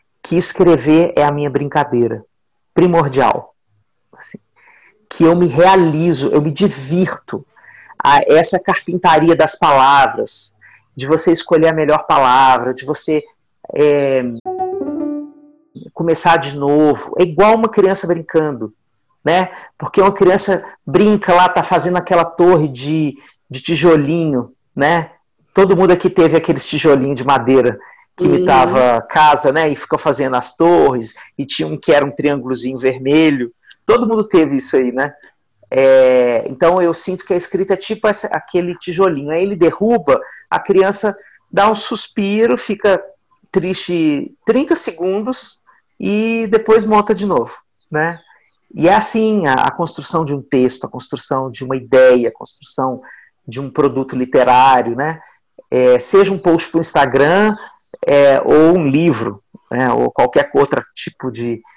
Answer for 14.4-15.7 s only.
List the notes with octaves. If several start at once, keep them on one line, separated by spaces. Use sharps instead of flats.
F#4
F#4
G4
C#4
D4
E4
D4